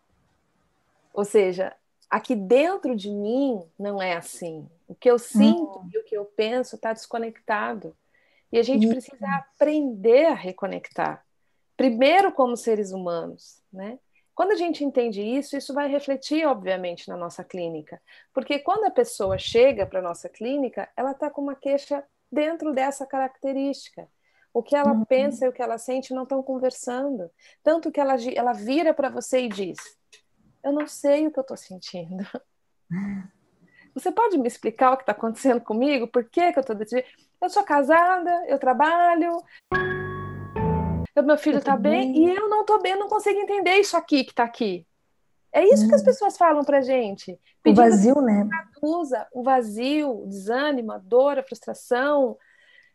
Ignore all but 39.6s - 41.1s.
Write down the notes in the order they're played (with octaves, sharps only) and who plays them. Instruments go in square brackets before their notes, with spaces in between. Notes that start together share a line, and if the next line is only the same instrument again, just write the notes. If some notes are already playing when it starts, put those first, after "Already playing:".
[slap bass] G1 G#2 [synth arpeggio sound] F#4 [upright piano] C#6 G#6
[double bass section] A1 E2 [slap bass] G3 [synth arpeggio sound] A4 A5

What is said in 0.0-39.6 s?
Ou seja, aqui dentro de mim não é assim. O que eu sinto hum. e o que eu penso está desconectado. E a gente precisa aprender a reconectar. Primeiro, como seres humanos, né? Quando a gente entende isso, isso vai refletir, obviamente, na nossa clínica. Porque quando a pessoa chega para a nossa clínica, ela está com uma queixa dentro dessa característica. O que ela uhum. pensa e o que ela sente não estão conversando. Tanto que ela, ela vira para você e diz: Eu não sei o que eu estou sentindo. Você pode me explicar o que está acontecendo comigo? Por que, que eu estou decidindo? Eu sou casada, eu trabalho,